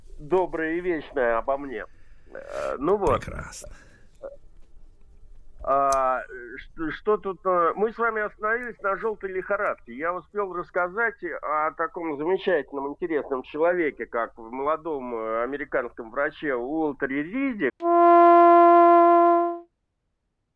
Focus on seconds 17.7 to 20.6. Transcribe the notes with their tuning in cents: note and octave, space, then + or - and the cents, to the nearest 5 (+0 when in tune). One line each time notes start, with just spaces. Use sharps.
F4 -30